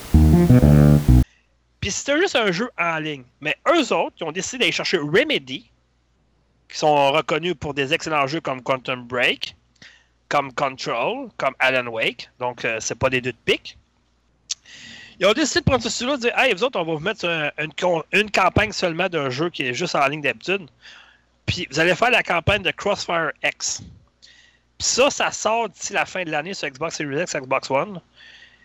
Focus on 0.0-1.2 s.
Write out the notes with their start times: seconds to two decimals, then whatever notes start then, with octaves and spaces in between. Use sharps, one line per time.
0.14 D#2
0.33 F3
0.49 B2
0.62 D2
1.08 B1